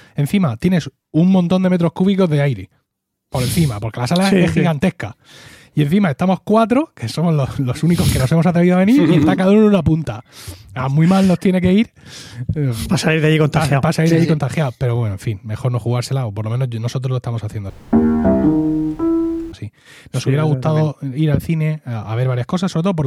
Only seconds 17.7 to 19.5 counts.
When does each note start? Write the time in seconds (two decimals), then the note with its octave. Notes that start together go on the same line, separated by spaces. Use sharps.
17.93 D#2
18.25 C2
18.44 D#3
18.99 E4